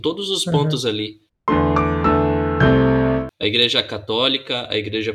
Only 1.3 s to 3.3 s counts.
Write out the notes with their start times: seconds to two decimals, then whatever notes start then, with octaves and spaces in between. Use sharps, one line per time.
1.48 E2 D3 A3 C6
1.76 D6
2.04 E2 D3 A3 E6
2.60 C2 C3 A3 C4 G6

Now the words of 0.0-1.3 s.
todos os pontos uhum. ali.